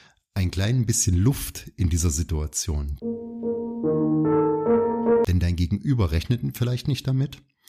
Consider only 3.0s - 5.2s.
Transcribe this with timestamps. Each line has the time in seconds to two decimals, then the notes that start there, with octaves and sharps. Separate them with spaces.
3.02 A#3
3.43 A#3
3.83 D#3
4.25 A4
4.66 A#3
5.06 A#3